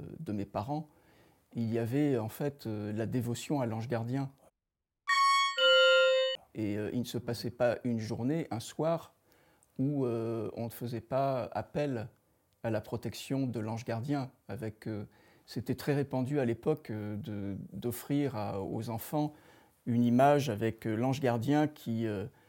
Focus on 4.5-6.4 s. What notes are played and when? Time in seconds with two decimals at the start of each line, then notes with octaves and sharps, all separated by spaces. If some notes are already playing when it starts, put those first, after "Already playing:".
5.09 C#6 A#6
5.58 C5 F6 F#7